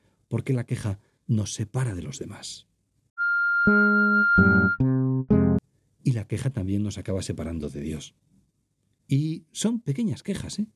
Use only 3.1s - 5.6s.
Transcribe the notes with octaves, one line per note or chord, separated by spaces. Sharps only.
F6
G#3
F#2 A2 G3
C3
F2 C3 G#3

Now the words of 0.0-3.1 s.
Porque la queja nos separa de los demás.